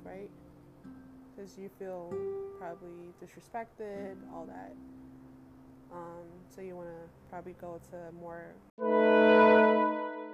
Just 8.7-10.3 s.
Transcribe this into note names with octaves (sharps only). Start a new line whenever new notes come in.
A3 D#4 B4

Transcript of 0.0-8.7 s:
right? Because you feel probably disrespected, all that. Um, so you want to probably go to a more